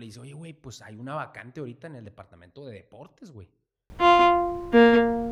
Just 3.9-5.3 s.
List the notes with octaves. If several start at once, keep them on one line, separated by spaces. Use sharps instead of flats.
F4
A#3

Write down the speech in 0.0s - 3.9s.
dice, oye, güey, pues hay una vacante ahorita en el departamento de deportes, güey.